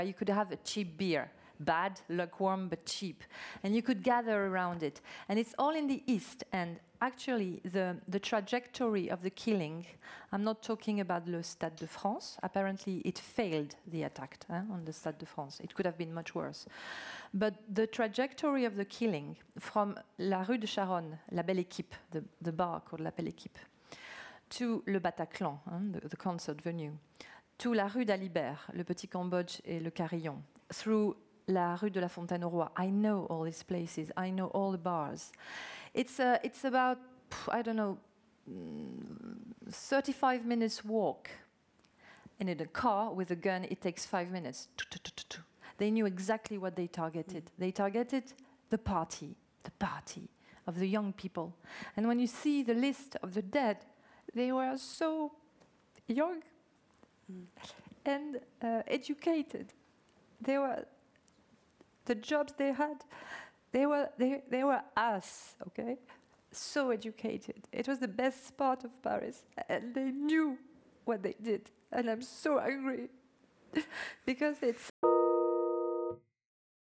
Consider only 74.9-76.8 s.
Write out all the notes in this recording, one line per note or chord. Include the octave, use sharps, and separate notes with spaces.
F4 A#4 B4 D#5 A#5 D#6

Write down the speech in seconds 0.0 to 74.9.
you could have a cheap beer. Bad, lukewarm, but cheap. And you could gather around it. And it's all in the east. And actually, the, the trajectory of the killing, I'm not talking about le Stade de France. Apparently, it failed the attack eh, on the Stade de France. It could have been much worse. But the trajectory of the killing from la rue de Charonne, la Belle Équipe, the, the bar called la Belle Équipe, to le Bataclan, hein, the, the concert venue, to la rue d'Alibert, le Petit Cambodge et le Carillon, through la rue de la Fontaine au Roi. I know all these places. I know all the bars. It's, uh, it's about, I don't know, mm, 35 minutes walk. And in a car with a gun, it takes five minutes. They knew exactly what they targeted. They targeted the party, the party of the young people. And when you see the list of the dead, they were so young and uh, educated. They were the jobs they had. They were they, they were us, okay? So educated. It was the best part of Paris, and they knew what they did. And I'm so angry because it's.